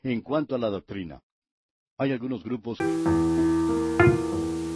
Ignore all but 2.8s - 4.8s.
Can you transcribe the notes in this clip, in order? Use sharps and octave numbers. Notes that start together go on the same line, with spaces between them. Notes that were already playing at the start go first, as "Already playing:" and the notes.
Already playing: E3 G4
E2
E4
A#3
E3 F4
E2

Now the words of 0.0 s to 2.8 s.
en cuanto a la doctrina. Hay algunos grupos